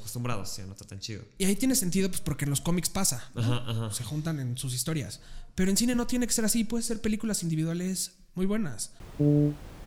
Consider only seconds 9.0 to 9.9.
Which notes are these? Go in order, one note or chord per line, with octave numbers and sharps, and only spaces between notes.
D3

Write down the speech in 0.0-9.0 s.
acostumbrados, ya no está tan chido. Y ahí tiene sentido pues porque en los cómics pasa. ¿no? Ajá, ajá. Se juntan en sus historias. Pero en cine no tiene que ser así. Puede ser películas individuales muy buenas.